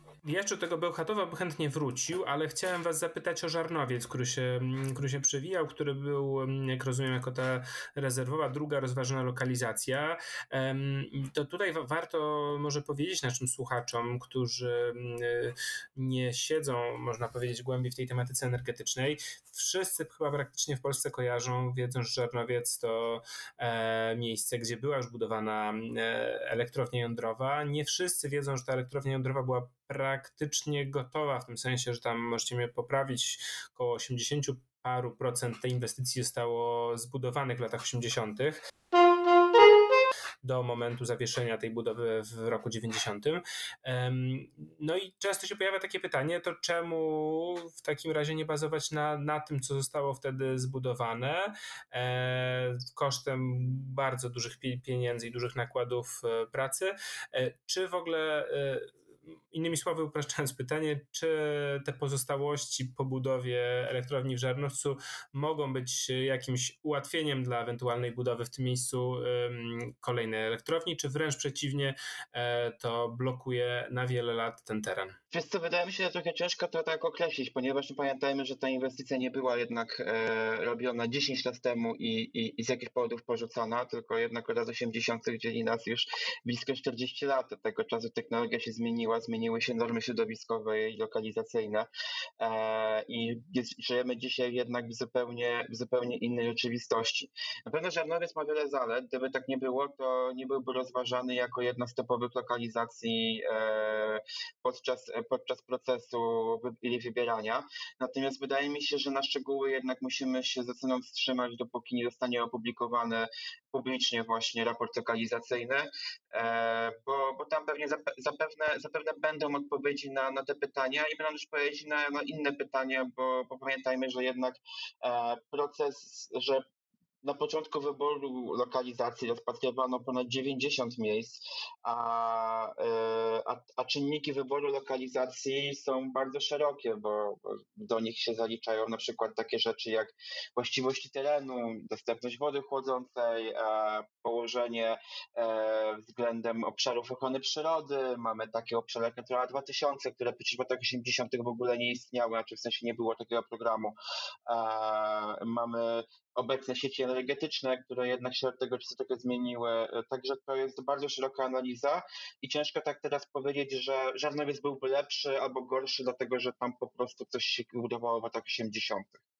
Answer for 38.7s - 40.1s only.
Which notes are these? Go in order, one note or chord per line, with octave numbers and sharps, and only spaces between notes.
F4
F4
A#4
G#4
C5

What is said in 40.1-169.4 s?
do momentu zawieszenia tej budowy w roku 90. No i często się pojawia takie pytanie, to czemu w takim razie nie bazować na, na tym, co zostało wtedy zbudowane, e, kosztem bardzo dużych pieniędzy i dużych nakładów e, pracy, e, czy w ogóle Innymi słowy, upraszczając pytanie, czy te pozostałości po budowie elektrowni w Żarnowcu mogą być jakimś ułatwieniem dla ewentualnej budowy w tym miejscu kolejnej elektrowni, czy wręcz przeciwnie, e, to blokuje na wiele lat ten teren? Wiesz co, wydaje mi się, że trochę ciężko to tak określić, ponieważ pamiętajmy, że ta inwestycja nie była jednak e, robiona 10 lat temu i, i, i, z jakich powodów porzucona, tylko jednak od lat 80. dzieli nas już blisko 40 lat. Od tego czasu technologia się zmieniła, zmieniły się normy środowiskowe i lokalizacyjne e, i żyjemy dzisiaj jednak w zupełnie, w zupełnie innej rzeczywistości. Na pewno Żarnowiec ma wiele zalet. Gdyby tak nie było, to nie byłby rozważany jako jedna z topowych lokalizacji e, podczas podczas procesu ili wybierania. Natomiast wydaje mi się, że na szczegóły jednak musimy się zdecydowanie wstrzymać, dopóki nie zostanie opublikowany publicznie właśnie raport lokalizacyjny, e, bo, bo tam pewnie zapewne, zapewne będą odpowiedzi na, na te pytania i będą też odpowiedzi na, na inne pytania, bo, bo pamiętajmy, że jednak e, proces, że na początku wyboru lokalizacji rozpatrywano ponad 90 miejsc, a, e, a, a czynniki wyboru lokalizacji są bardzo szerokie, bo, do nich się zaliczają na przykład takie rzeczy jak właściwości terenu, dostępność wody chłodzącej, położenie e, względem obszarów ochrony przyrody. Mamy takie obszary jak Natura 2000, które przecież w latach 80. w ogóle nie istniały, znaczy w sensie nie było takiego programu. Mamy obecne sieci energetyczne, które jednak się od tego czasu trochę zmieniły. Także to jest bardzo szeroka analiza i ciężko tak teraz powiedzieć, że Żarnowiec byłby lepszy albo gorszy, dlatego że tam po prostu coś się budowało w latach 80.